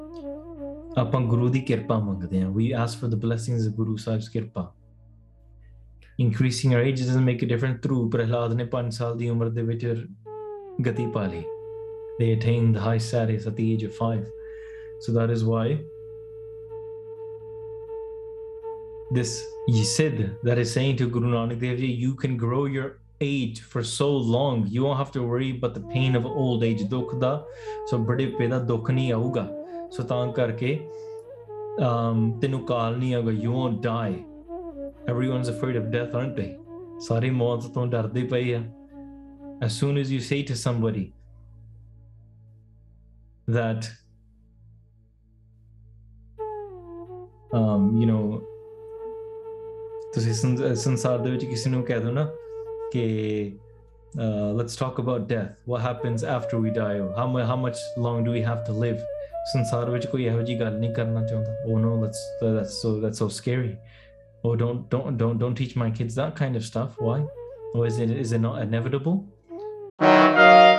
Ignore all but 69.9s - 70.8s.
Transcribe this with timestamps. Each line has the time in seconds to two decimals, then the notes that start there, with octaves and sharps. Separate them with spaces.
70.01 D#3 E3 F#3
70.36 F#3 A#4 D#5 F5